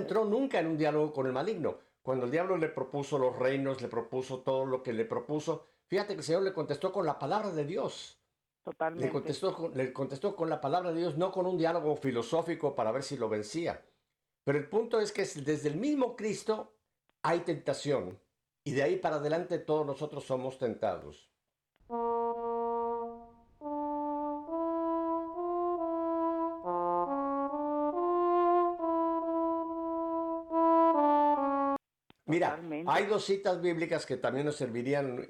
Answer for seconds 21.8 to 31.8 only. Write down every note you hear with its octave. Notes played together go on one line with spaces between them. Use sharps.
A#3
A#3
D4
E4
F4
E4
F3
C#4
D4
F4
E4
E4
E4
E4
D4
C#4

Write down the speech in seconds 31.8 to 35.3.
Mira, Totalmente. hay dos citas bíblicas que también nos servirían,